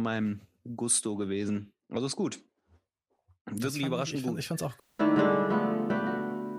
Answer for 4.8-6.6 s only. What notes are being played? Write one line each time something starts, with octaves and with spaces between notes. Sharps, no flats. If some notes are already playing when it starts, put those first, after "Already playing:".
D#3 A3 D4 E4
D3 G3 G#3 D4
F3 A3 B3
A3 B4 D5 G5
F#4